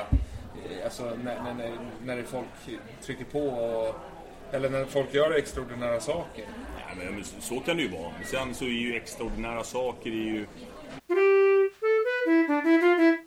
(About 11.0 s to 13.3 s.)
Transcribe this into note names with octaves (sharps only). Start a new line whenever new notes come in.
F4
G4
A4
B4
E4
D4
E4
F4
E4